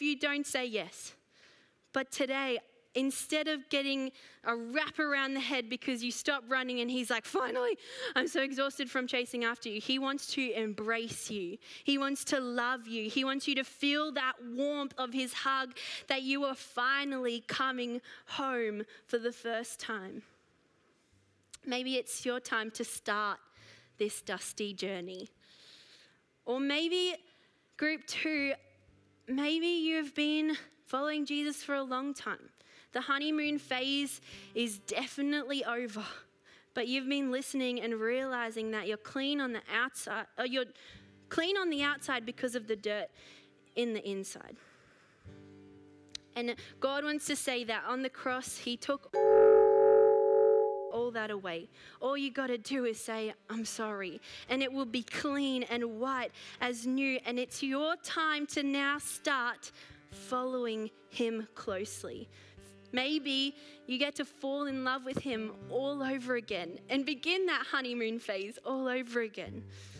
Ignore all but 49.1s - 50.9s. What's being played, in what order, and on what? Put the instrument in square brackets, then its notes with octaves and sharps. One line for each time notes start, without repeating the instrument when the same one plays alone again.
[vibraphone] G4 A4 C#5 G#5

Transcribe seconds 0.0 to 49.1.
you don't say yes. But today, instead of getting a wrap around the head because you stop running and he's like, finally, I'm so exhausted from chasing after you, he wants to embrace you. He wants to love you. He wants you to feel that warmth of his hug that you are finally coming home for the first time. Maybe it's your time to start this dusty journey. Or maybe, group two, maybe you've been following Jesus for a long time. The honeymoon phase is definitely over, but you've been listening and realizing that you're clean on the outside, or you're clean on the outside because of the dirt in the inside. And God wants to say that on the cross, He took